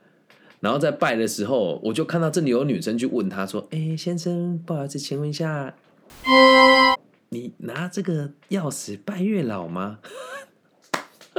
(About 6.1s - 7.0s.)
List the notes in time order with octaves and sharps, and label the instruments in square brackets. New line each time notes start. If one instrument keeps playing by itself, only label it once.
[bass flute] C4 [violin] B5 C6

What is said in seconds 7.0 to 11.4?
你拿这个钥匙拜月老吗？”